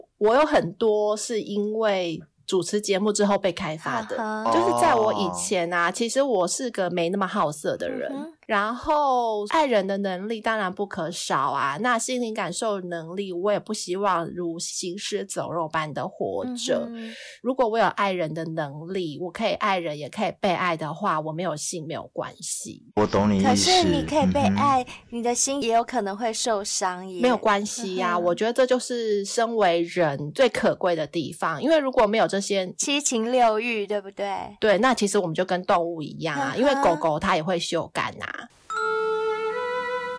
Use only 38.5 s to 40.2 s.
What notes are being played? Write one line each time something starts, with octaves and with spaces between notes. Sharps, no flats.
E6
A4 F6
B4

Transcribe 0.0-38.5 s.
我有很多是因为。主持节目之后被开发的，uh huh. 就是在我以前啊，其实我是个没那么好色的人。Uh huh. 然后爱人的能力当然不可少啊，那心灵感受能力我也不希望如行尸走肉般的活着。Uh. 如果我有爱人的能力，我可以爱人也可以被爱的话，我没有性没有关系。我懂你意思。可是你可以被爱，嗯、你的心也有可能会受伤耶。没有关系呀、啊，uh. 我觉得这就是身为人最可贵的地方，因为如果没有这些七情六欲，对不对？对，那其实我们就跟动物一样啊，uh. 因为狗狗它也会羞感啊。